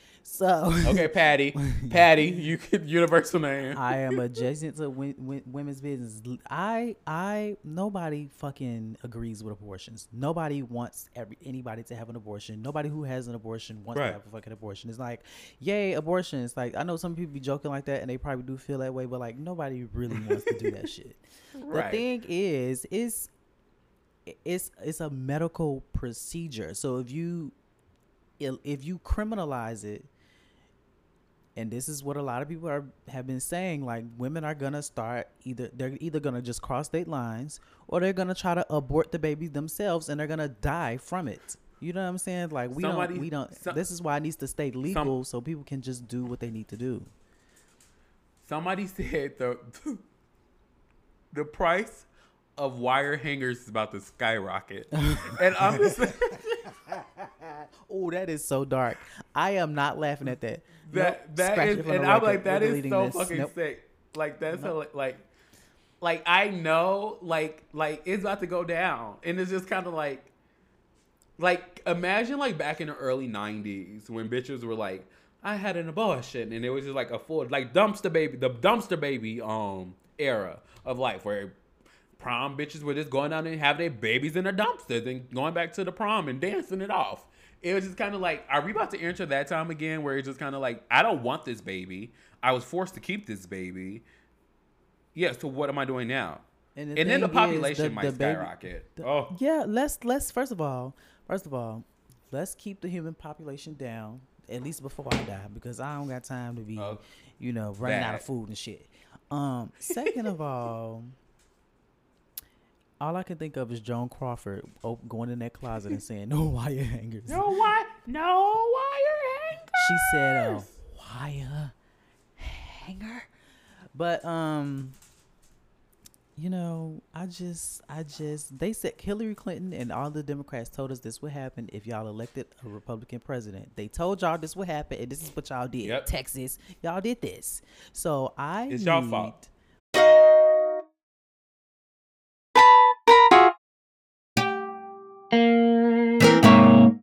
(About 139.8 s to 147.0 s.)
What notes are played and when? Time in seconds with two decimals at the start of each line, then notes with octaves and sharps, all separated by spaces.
139.94 D#4 F#4 D#5 F5
142.55 B4 A5 B5
143.08 A#4 A#5 B5
143.31 F4 F#4 G#4 E5
144.37 G4
145.32 A#3
146.20 E3 C4 A#4
146.43 G#2 C3 A#3 C#5 E5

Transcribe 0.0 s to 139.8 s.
So Okay, Patty. Patty, you could universal name. I am adjacent to women's business. I I nobody fucking agrees with abortions. Nobody wants every anybody to have an abortion. Nobody who has an abortion wants Right. to have a fucking abortion. It's like, yay, abortion. It's like I know some people be joking like that and they probably do feel that way, but like nobody really wants to do that shit. The thing is, is it's it's a medical procedure. So if you if you criminalize it, and this is what a lot of people are have been saying, like women are gonna start either they're either gonna just cross state lines or they're gonna try to abort the baby themselves and they're gonna die from it. You know what I'm saying? Like we Somebody- don't we don't. some- this is why it needs to stay legal so people can just do what they need to do. Somebody said the the price of wire hangers is about to skyrocket, and I'm just Oh, that is so dark. I am not laughing at that. that Nope. that Scratch is, and I'm record. like that We're is so this. fucking Nope. sick. Like that's so, like like I know like like it's about to go down, and it's just kind of like like imagine like back in the early '90s when bitches were like. I had an abortion, and it was just like a full, like dumpster baby, the dumpster baby um era of life where prom bitches were just going down and having their babies in their dumpsters and going back to the prom and dancing it off. It was just kind of like, are we about to enter that time again where it's just kind of like, I don't want this baby. I was forced to keep this baby. Yeah, so what am I doing now? And, And, then the population the- might the baby- skyrocket. the- oh, yeah. Let's let's first of all, first of all, let's keep the human population down at least before I die because I don't got time to be, Oh, you know, running out of food and shit. Um, second of all. All I can think of is Joan Crawford op- going in that closet and saying, "No wire hangers." no wire, no wire hangers. She said a wire hanger. But um you know, I just I just they said Hillary Clinton and all the Democrats told us this would happen if y'all elected a Republican president. They told y'all this would happen and this is what y'all did. Yep. Texas, y'all did this. So I It's need, y'all fault.